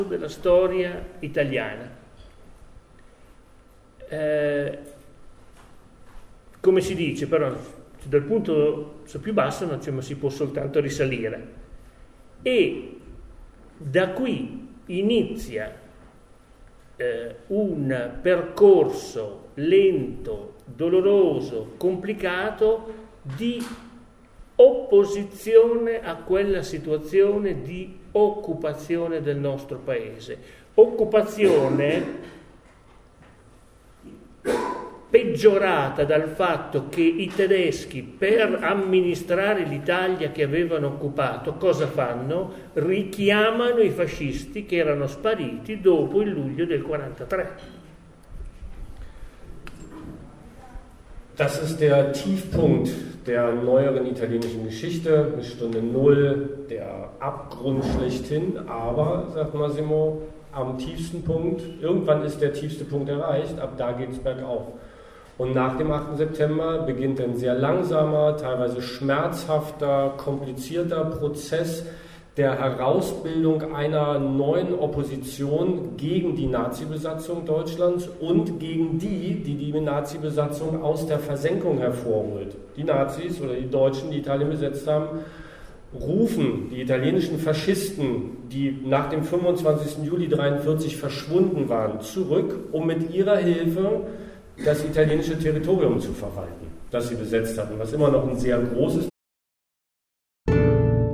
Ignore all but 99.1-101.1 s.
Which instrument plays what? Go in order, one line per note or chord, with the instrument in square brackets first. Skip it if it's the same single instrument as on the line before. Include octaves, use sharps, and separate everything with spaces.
[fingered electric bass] A#1 A#2 C#3 [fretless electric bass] E2 [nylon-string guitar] D4 A4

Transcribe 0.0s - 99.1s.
della storia italiana. Eh, come si dice però, dal punto più basso non cioè, si può soltanto risalire. E da qui inizia eh, un percorso lento, doloroso, complicato di opposizione a quella situazione di occupazione del nostro paese. Occupazione peggiorata dal fatto che i tedeschi per amministrare l'Italia che avevano occupato cosa fanno? Richiamano i fascisti che erano spariti dopo il luglio del 1943. Das ist der Tiefpunkt der neueren italienischen Geschichte, eine Stunde Null, der Abgrund schlechthin. Aber, sagt Massimo, am tiefsten Punkt, irgendwann ist der tiefste Punkt erreicht, ab da geht es bergauf. Und nach dem 8. September beginnt ein sehr langsamer, teilweise schmerzhafter, komplizierter Prozess der Herausbildung einer neuen Opposition gegen die Nazi-Besatzung Deutschlands und gegen die, die die Nazi-Besatzung aus der Versenkung hervorholt. Die Nazis oder die Deutschen, die Italien besetzt haben, rufen die italienischen Faschisten, die nach dem 25. Juli 1943 verschwunden waren, zurück, um mit ihrer Hilfe das italienische Territorium zu verwalten, das sie besetzt hatten, was immer noch ein sehr großes